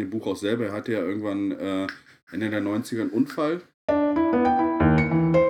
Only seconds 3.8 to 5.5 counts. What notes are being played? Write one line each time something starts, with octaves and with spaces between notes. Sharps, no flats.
D4
E4
B3
G5
E4
D#2
C#7
E3
C5